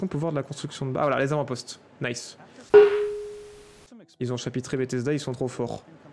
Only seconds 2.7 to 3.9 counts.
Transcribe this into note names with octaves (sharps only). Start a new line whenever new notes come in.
G#4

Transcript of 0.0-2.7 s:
qu'on peut voir de la construction de... Ah voilà, les avant-postes. Nice.